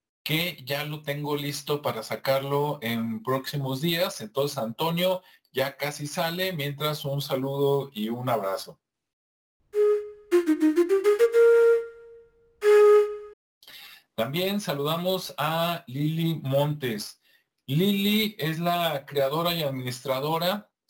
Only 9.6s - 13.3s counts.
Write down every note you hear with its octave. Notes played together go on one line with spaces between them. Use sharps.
G#4
F4
D#4
D#4
F4
G4
G#4
A#4
A#4
G#4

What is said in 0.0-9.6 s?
que ya lo tengo listo para sacarlo en próximos días. Entonces, Antonio ya casi sale, mientras un saludo y un abrazo.